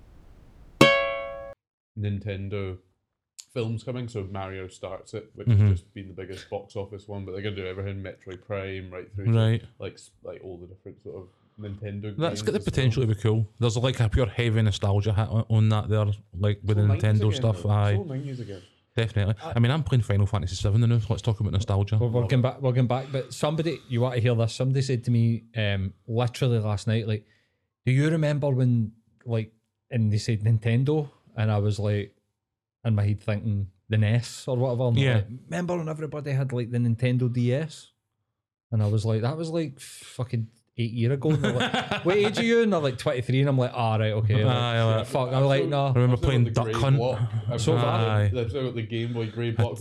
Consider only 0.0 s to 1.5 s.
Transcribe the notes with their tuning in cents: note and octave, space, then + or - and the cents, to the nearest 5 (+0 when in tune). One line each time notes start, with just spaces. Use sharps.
C#5 +0 E5 +30 G5 -15